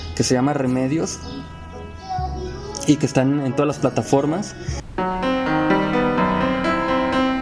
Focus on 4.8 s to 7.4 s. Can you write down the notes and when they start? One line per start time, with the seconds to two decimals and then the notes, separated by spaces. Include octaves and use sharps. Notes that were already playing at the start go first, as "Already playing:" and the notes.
4.98 F#3
5.23 C4
5.46 D#3
5.70 G3
5.93 B3
6.18 F#2
6.41 C4
6.64 E4
6.88 C4
7.12 C4